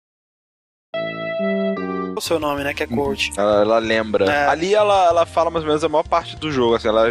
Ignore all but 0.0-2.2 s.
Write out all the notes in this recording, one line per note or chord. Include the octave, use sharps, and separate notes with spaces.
A1 E5
G3
F#2 G4